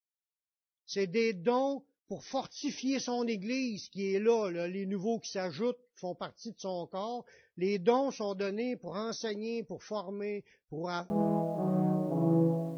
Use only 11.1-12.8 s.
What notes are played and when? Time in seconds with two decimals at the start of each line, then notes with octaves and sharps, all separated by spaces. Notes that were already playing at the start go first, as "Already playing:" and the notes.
Already playing: E3 G#3
11.55 D#3 F#3
12.08 C#3 E3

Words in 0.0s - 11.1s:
c'est des dons pour fortifier son Église qui est là, les nouveaux qui s'ajoutent, qui font partie de son corps. Les dons sont donnés pour enseigner, pour former, pour